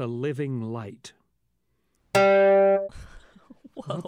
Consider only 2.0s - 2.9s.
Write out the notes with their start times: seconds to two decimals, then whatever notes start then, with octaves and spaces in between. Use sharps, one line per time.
2.15 G3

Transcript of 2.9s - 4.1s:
Thought